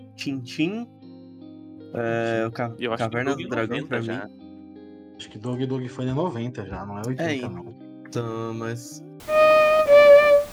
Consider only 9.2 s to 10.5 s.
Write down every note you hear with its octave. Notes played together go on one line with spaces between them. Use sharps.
D#5
D5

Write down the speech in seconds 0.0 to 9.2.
Tintim, é, o Ca- eu acho Caverna que do Doug Dragão 90 pra já. mim. Acho que Dog Dog Funny é 90 já, não é 80 É, não. Então, mas.